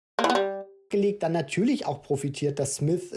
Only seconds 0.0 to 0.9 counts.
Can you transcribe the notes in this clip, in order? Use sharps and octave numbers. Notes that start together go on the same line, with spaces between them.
A#3
E3
B3
G3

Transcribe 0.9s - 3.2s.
gelegt, dann natürlich auch profitiert, dass Smith